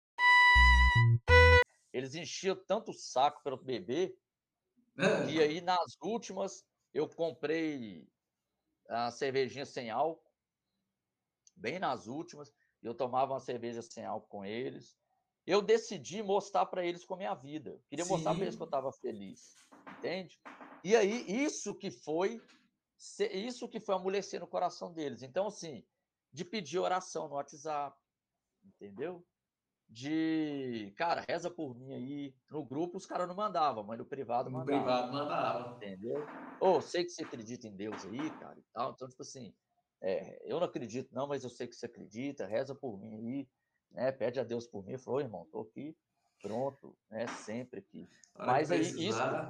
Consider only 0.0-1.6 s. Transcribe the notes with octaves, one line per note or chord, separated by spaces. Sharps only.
B5
B1
A#2
E2 B4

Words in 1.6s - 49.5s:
Eles enchiam tanto o saco pelo bebê, uhum. e aí nas últimas eu comprei a cervejinha sem álcool, bem nas últimas, eu tomava uma cerveja sem álcool com eles. Eu decidi mostrar para eles com a minha vida. Queria Sim. mostrar para eles que eu estava feliz, entende? E aí isso que foi isso que foi amolecer no coração deles. Então assim, de pedir oração no WhatsApp, entendeu? De, cara, reza por mim aí. No grupo os caras não mandavam, mas no privado mandava. No privado mandava. Entendeu? Ou oh, sei que você acredita em Deus aí, cara, e tal. Então, tipo assim, é, eu não acredito, não, mas eu sei que você acredita, reza por mim aí, né? Pede a Deus por mim. Falou, irmão, tô aqui, pronto, né? Sempre aqui. mas aí, isso,